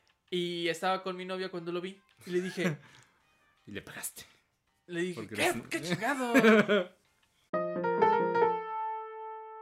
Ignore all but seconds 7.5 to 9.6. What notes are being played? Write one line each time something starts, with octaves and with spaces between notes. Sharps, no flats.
F3 D#5
F3
A#4
G#3 A4
A#4
F3
A#4
A4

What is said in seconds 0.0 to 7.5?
Y estaba con mi novia cuando lo vi. Y le dije. y le pagaste. Le dije, ¿qué? ¿Qué chingado?